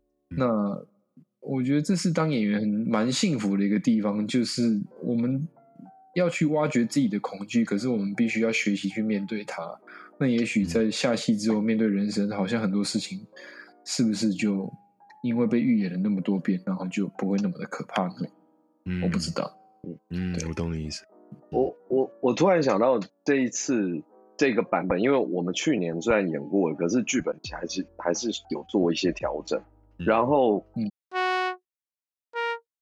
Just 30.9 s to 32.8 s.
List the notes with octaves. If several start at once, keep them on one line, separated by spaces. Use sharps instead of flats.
F#4
A#4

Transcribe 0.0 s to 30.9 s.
那我觉得这是当演员很蛮幸福的一个地方，就是我们要去挖掘自己的恐惧，可是我们必须要学习去面对它。那也许在下戏之后，面对人生，好像很多事情是不是就因为被预演了那么多遍，然后就不会那么的可怕呢？嗯我不知道。嗯，我懂你意思。我我我突然想到这一次这个版本，因为我们去年虽然演过了，可是剧本还是还是有做一些调整。嗯。然后嗯。